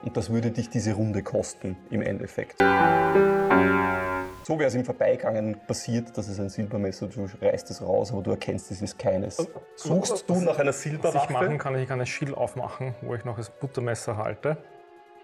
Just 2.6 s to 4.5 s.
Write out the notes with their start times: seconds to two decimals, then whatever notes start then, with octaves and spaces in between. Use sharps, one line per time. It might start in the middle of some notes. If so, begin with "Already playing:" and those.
Already playing: F#2 G4 B4
2.80 E3
3.15 G3
3.50 F#2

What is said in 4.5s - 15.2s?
So wäre es im Vorbeigangen passiert, dass es ein Silbermesser, du reißt es raus, aber du erkennst, es ist keines. Suchst du nach einer Was ich machen Silberwaffe? kann, ich kann ein Schild aufmachen, wo ich noch das Buttermesser halte.